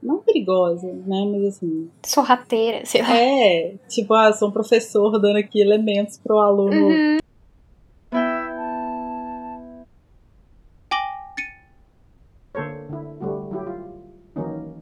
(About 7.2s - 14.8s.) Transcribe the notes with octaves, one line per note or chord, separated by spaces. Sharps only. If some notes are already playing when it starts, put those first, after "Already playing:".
B3 E4 E5 G5
A5
G5 G#5 D6 A#6 F#7 G7
A6 C#7 D#7
D3 A#3 A4 C5 C#5
D3 E4
D3 G3 A3 F#4
F#3 E4 G4
F4
D#3 E3 F#3 A#3 C#4 D#4